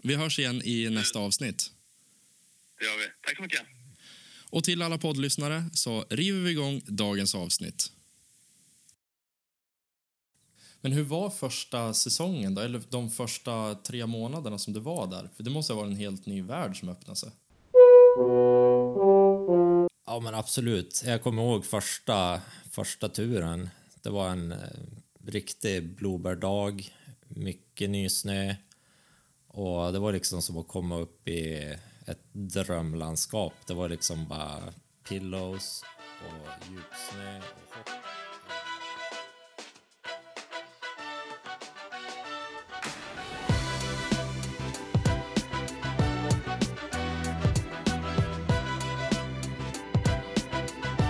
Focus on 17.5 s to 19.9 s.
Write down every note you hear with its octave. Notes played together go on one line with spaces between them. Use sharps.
B4
B2
G3
F3